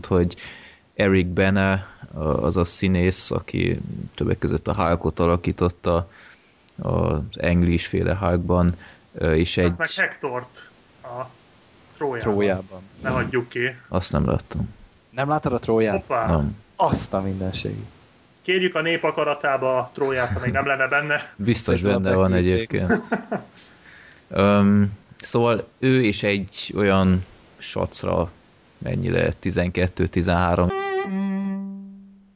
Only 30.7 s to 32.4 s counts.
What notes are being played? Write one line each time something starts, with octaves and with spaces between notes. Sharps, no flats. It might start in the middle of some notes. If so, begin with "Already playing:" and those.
Already playing: G4
G3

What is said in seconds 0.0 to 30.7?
hogy Eric Bana, az a színész, aki többek között a Hulkot alakította, az English féle Hulkban, és egy... Hát meg Hektort a Trójában. Trójában. Ne hagyjuk ki. Azt nem láttam. Nem láttad a Tróját? Hoppá! Nem. Azt a mindenség. Kérjük a nép akaratába a Tróját, ha még nem lenne benne. Biztos benne van egyébként. um, szóval ő és egy olyan sacra, mennyire 12-13